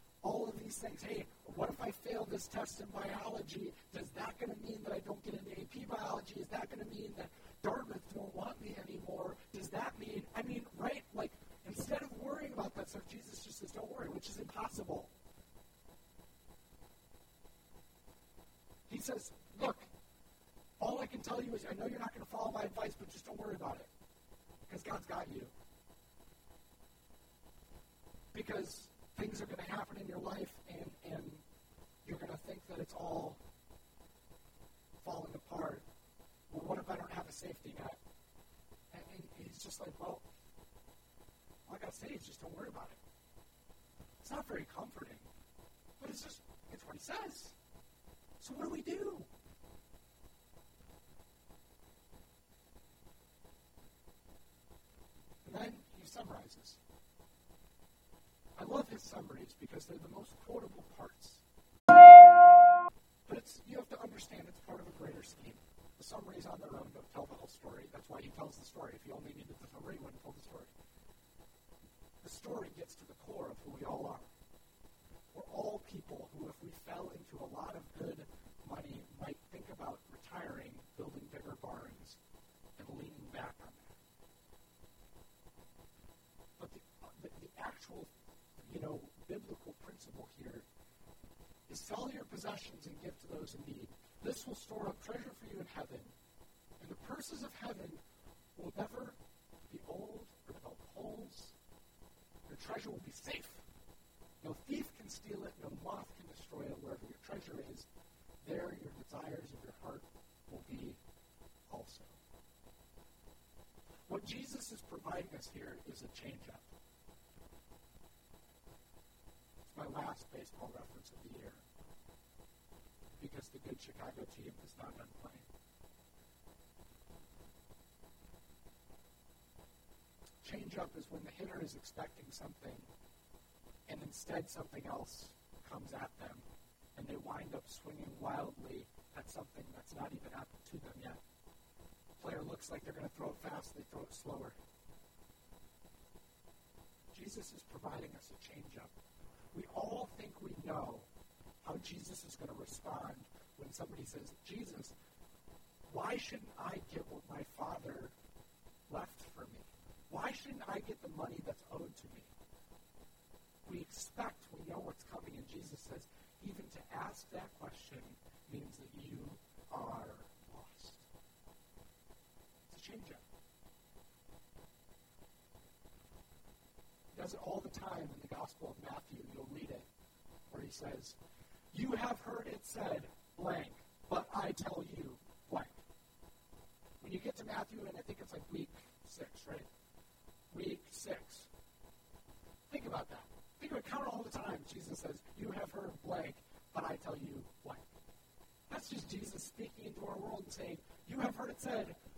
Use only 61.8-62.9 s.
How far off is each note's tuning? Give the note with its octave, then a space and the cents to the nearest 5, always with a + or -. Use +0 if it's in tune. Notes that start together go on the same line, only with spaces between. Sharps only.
F4 +20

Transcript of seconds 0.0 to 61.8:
all of these things. Hey, what if I fail this test in biology? Does that going to mean that I don't get into AP biology? Is that going to mean that Dartmouth won't want me anymore? Does that mean, I mean, right? Like, instead of worrying about that stuff, Jesus just says, don't worry, which is impossible. He says, Look, all I can tell you is I know you're not going to follow my advice, but just don't worry about it. Because God's got you. Because things are going to happen in your life, and, and you're going to think that it's all falling apart. Well, what if I don't have a safety net? And, and he's just like, Well, all I got to say is just don't worry about it. It's not very comforting, but it's just, it's what he says. So what do we do? And then he summarizes. I love his summaries because they're the most quotable parts.